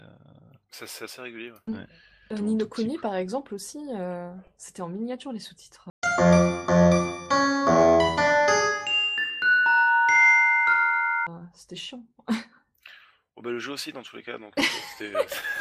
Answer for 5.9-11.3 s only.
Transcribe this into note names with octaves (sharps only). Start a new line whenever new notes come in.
F5
F2
D6
F2
D6
C#4
E2
B5
D4
G#4
F7
A6
F#6
A#5
C7
F6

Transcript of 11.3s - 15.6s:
euh, C'était chiant. Bah, le jeu aussi, dans tous les cas. Donc.